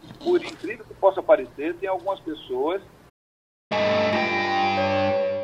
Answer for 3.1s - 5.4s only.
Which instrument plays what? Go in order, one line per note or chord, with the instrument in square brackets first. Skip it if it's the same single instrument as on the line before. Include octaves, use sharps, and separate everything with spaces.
[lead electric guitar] G2 A3 [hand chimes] D#5 G#5
[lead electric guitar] G2 G5 [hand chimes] F4 G#5 A#6
[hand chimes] C#5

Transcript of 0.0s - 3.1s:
por incrível que possa parecer, tem algumas pessoas